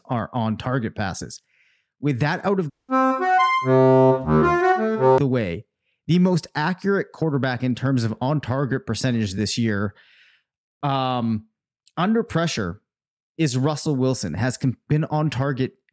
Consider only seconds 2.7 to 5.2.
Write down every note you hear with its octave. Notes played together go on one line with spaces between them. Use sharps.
C4
F#4
C6
C3
D#2
F4
F#4
A3
C3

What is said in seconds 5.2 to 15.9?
the way, the most accurate quarterback in terms of on target percentage this year. Um, under pressure is Russell Wilson has been on target